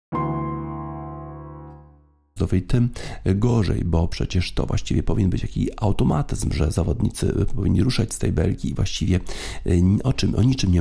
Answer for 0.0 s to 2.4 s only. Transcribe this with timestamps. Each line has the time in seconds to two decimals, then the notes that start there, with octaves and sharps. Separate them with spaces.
0.12 D2 E3 B3 C6